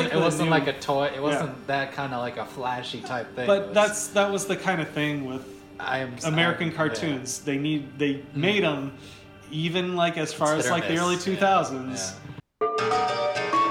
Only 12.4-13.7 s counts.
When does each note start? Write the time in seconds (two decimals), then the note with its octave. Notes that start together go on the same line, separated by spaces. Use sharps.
12.61 A4
12.78 A#2 G3 G#4
12.91 A2 A#4 F#5 D#6
13.08 G4 A#4 D5
13.35 F3 D#4 G#4
13.53 A3 C#4 E4 G#4 C#6